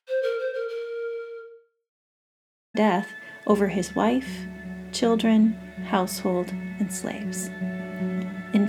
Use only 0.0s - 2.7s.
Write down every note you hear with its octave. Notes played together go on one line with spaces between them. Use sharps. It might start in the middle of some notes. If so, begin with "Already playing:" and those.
C5
A#4
C5
A#4
A#4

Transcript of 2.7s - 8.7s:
death over his wife, children, household, and slaves. In